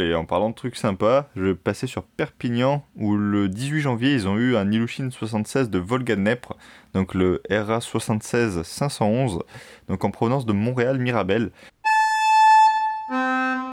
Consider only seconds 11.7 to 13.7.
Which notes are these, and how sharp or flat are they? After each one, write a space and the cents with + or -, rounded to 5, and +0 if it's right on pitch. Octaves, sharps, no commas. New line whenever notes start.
A5 -15
C4 -20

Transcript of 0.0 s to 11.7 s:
Et en parlant de trucs sympas, je vais passer sur Perpignan, où le 18 janvier, ils ont eu un Ilyushin 76 de Volga Dnepr, donc le RA 76 511, donc en provenance de Montréal-Mirabel.